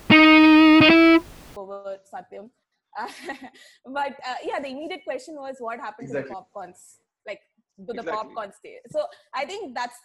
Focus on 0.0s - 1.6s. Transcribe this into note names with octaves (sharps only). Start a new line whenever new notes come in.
D#4
D#4
E4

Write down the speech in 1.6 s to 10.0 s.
over Satyam. but uh, yeah, the immediate question was what happened Exactly. to the popcorns? Like, do the Exactly. popcorn stay? So I think that's